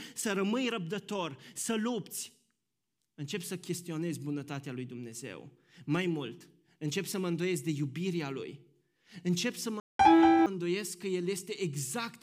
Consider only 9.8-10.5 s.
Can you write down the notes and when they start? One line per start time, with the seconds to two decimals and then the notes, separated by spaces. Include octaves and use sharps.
9.99 G5
10.05 E4 G#5
10.23 G5